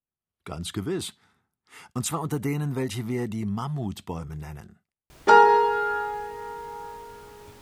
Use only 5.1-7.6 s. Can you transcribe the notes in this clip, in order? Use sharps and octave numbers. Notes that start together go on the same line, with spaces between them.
G#4 A#4 G#5 A#5 F6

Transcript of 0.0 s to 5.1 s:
Ganz gewiss. Und zwar unter denen, welche wir die Mammutbäume nennen.